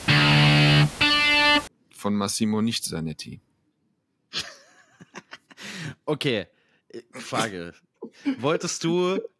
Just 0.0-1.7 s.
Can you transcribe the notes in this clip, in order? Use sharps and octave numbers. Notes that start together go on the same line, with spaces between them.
D2
D4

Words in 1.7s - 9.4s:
von Massimo nicht Zanetti. okay, Frage. Wolltest du